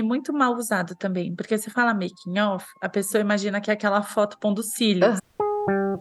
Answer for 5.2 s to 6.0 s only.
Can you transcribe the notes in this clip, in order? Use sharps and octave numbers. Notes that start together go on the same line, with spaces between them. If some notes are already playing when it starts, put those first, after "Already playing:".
G#4
G3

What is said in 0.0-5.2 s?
muito mal usado também. Porque você fala making off, a pessoa imagina que é aquela foto pondo cílios.